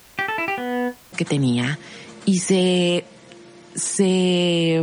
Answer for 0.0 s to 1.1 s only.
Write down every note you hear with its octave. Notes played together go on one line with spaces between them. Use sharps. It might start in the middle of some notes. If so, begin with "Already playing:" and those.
G4
A4
E4
G4
B3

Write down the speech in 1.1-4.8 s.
que tenía y se, se